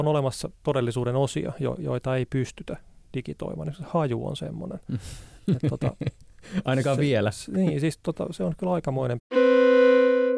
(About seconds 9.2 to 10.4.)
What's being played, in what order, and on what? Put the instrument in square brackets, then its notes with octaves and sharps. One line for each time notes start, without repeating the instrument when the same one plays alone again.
[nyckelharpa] C4 B4